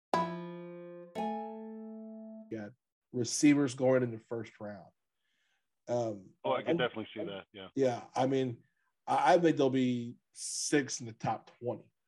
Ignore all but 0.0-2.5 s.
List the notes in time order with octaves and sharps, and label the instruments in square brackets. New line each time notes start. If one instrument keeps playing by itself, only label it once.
[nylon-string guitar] F3 [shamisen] E4
[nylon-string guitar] A3 G#5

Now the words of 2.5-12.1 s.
at, receivers going in the first round. Um, oh, I can definitely see that. Yeah. Yeah. I mean, I, I think there'll be six in the top 20.